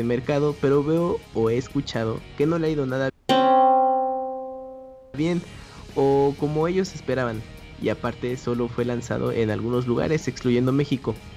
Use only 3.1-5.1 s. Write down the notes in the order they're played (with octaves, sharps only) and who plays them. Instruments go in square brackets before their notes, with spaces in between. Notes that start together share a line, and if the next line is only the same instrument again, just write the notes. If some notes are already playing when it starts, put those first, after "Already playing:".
[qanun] C4 C#4